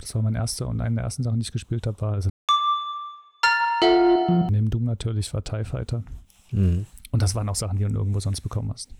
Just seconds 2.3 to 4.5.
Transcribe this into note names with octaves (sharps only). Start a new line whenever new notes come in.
D6
A#5 F6 A6
F4 A4 E5 F#5
F3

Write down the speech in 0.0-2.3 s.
Das war mein erster und eine der ersten Sachen, die ich gespielt habe, war, also